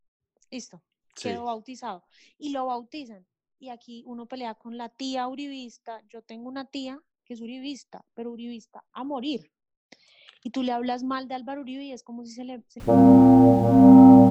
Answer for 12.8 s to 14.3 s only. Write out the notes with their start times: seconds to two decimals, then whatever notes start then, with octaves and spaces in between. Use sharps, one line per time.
12.86 A#2 G3 C4
13.63 A#2 G3 C4